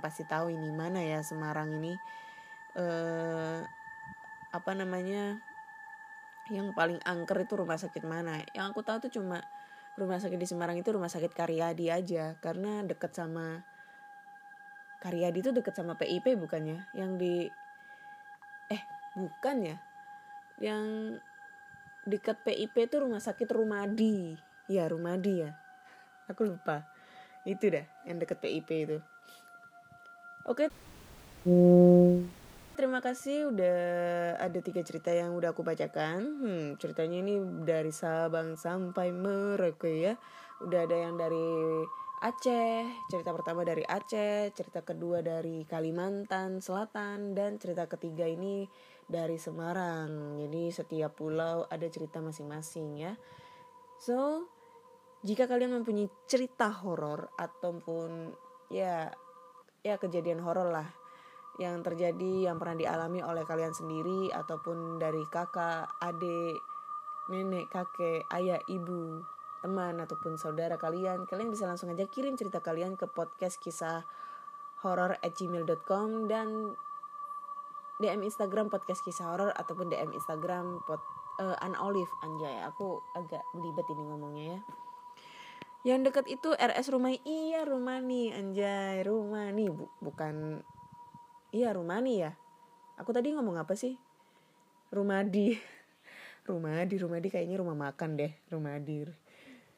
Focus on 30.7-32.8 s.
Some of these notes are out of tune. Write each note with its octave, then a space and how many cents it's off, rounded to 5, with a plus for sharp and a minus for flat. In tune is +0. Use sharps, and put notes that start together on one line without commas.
F3 +25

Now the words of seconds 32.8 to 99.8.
terima kasih. Udah ada tiga cerita yang udah aku bacakan. Hmm, Ceritanya ini dari Sabang sampai Merauke ya. Udah ada yang dari Aceh Cerita pertama dari Aceh Cerita kedua dari Kalimantan Selatan Dan cerita ketiga ini dari Semarang. Jadi setiap pulau ada cerita masing-masing ya. So jika kalian mempunyai cerita horor ataupun ya ya kejadian horor lah yang terjadi yang pernah dialami oleh kalian sendiri ataupun dari kakak, adik, nenek, kakek, ayah, ibu, teman ataupun saudara kalian, kalian bisa langsung aja kirim cerita kalian ke podcast kisah horror at gmail.com dan DM Instagram podcast kisah horor ataupun DM Instagram pot uh, An Olive anjay aku agak belibet ini ngomongnya ya yang dekat itu RS rumah iya nih anjay rumah nih Bu, bukan iya rumah nih ya? Aku tadi ngomong apa sih? Rumah di rumah di rumah di kayaknya rumah makan deh rumah di